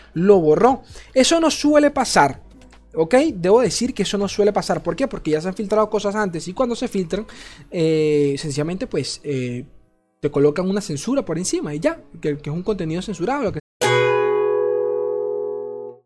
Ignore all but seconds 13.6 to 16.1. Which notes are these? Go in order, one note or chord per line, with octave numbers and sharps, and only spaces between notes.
B2 G#4 B4